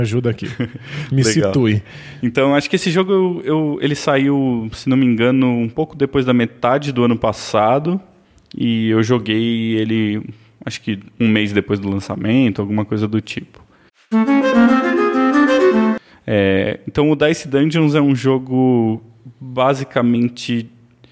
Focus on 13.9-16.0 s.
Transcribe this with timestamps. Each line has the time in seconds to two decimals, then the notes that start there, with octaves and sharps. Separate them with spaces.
14.12 A3
14.26 C#4
14.42 C5
14.54 A#3
14.68 C4
14.83 F4
14.97 G#4
15.13 C4
15.33 D4
15.48 C5
15.60 F#4
15.73 A3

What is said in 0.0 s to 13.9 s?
ajuda aqui. Me situe. Então, acho que esse jogo eu, eu- ele saiu, se não me engano, um pouco depois da metade do ano passado. E eu joguei ele, acho que um mês depois do lançamento, alguma coisa do tipo.